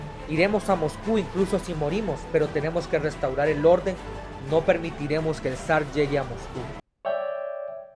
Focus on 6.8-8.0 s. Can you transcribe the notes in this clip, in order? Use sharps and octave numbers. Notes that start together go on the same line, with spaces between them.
C#5 D5 E5 G5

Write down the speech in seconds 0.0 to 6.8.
Iremos a Moscú incluso si morimos, pero tenemos que restaurar el orden. No permitiremos que el zar llegue a Moscú.